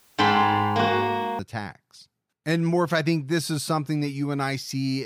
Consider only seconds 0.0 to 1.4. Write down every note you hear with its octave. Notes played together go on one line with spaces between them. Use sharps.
G#2 G5 A5 B5 C6
A#3 F#4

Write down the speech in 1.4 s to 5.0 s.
attacks. And Morph, I think this is something that you and I see